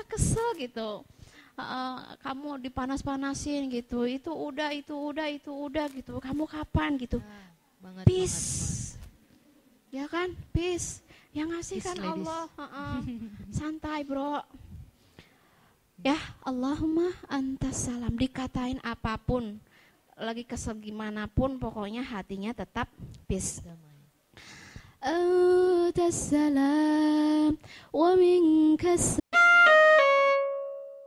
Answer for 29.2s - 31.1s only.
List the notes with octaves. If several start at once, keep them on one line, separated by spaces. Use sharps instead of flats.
F5
D#5
C#5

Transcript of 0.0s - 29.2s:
kesel gitu. Uh, kamu dipanas-panasin gitu. Itu udah, itu udah, itu udah gitu. Kamu kapan gitu? Nah, banget, Peace. Banget, banget. Ya kan? Peace yang ngasih kan Allah. Uh -uh. Santai bro. Ya Allahumma antas salam. Dikatain apa pun. Lagi kesel gimana pun pokoknya hatinya tetap peace. Antas salam wa minkas